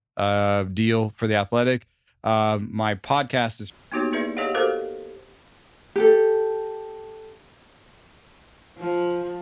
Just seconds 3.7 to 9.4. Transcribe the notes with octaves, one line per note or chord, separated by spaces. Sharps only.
A#3 B3 D#4 F#4 G4 C#5
A#3 E4 G#4 B4 D5 E5
G4 G#4 C#5 D#5 F5 F#5
F#4 G4 A4 A#4 C5 F5
G4 A4
F3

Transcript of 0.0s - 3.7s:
uh, deal for the Athletic. Um, my podcast is